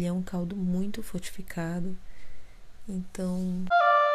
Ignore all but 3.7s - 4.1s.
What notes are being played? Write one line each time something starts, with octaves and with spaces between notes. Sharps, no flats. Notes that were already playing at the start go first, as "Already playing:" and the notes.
F5
D5